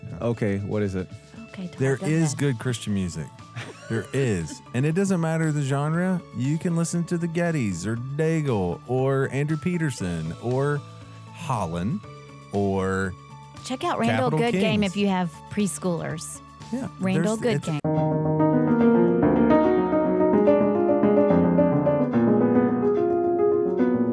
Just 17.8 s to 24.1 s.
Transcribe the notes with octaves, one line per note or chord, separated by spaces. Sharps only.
D#3
D#3
D#3
D#3
D#4
B3
A#3
A#3
F3
A#3
D2
A#3
D#4
F#4
F#3
D#4
F#3
D#4
G#3
D4
G#3
F4
D4
G#3
D4
F2
F2
D4
D3
D4
B3
A#2
G#3
B3
B3
B3
G#4
F4
F4
F4
G#4
F4
F#3
B3
A#2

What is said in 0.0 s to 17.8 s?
now. Okay, what is it? Okay, Todd, There go is ahead. good Christian music. There is. And it doesn't matter the genre. You can listen to the Gettys or Daigle or Andrew Peterson or Holland or Check out Randall Capital Good Game if you have preschoolers. yeah, Randall there's- Good it's, Game.